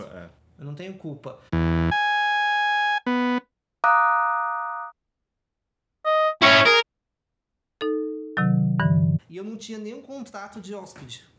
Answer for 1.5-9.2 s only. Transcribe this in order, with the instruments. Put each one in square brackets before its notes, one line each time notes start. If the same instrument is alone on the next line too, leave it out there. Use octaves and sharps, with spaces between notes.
[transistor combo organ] E2
G#5
B3
[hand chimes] F5 A#5 D6 D#6 F#6
[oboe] D#5
[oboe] C#4 [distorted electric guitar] E4 C#5
[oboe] G#4 [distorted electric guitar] A#4
[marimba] D#4 A4
C3 D#3 F#3
G2 D3 E3